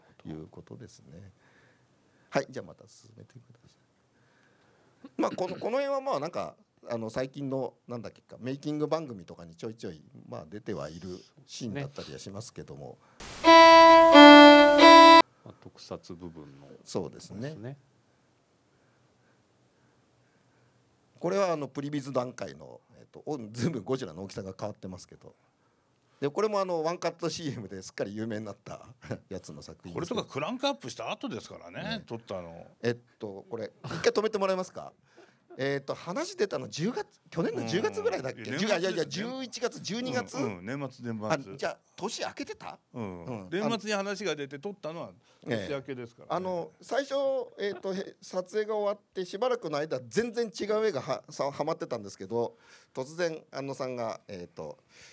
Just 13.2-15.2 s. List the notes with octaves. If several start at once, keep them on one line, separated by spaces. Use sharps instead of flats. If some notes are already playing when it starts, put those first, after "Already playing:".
E4
D4
E4